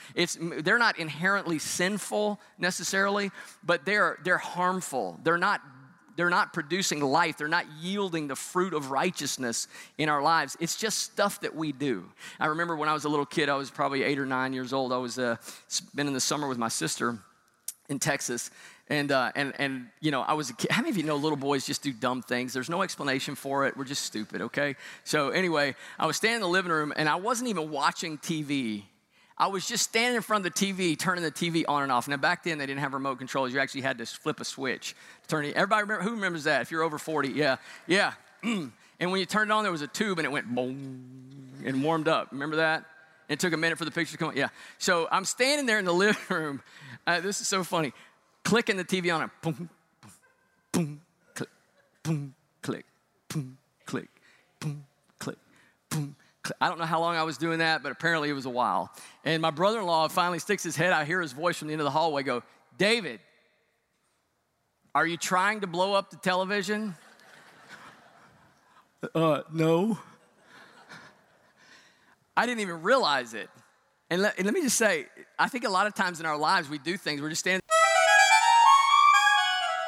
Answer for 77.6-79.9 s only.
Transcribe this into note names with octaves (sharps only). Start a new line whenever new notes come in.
E5
G5
F#5
G#5
G5
A5
A#5
C#6
D6
G#5
F#5
F5
E5